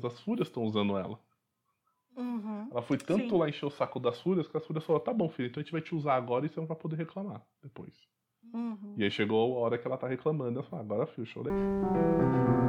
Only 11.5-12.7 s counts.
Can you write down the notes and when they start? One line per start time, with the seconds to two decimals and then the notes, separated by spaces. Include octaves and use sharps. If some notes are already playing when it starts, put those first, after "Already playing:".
Already playing: G3
11.82 F#3
11.95 E3
12.19 C3
12.33 B2
12.46 A#2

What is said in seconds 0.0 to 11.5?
As fúrias estão usando ela. Uhum. Ela foi tanto Sim. lá encher o saco das fúrias que as fúrias falaram: tá bom, filho, então a gente vai te usar agora e você não vai poder reclamar depois. Uhum. E aí chegou a hora que ela tá reclamando, ela fala: agora, filho, o choro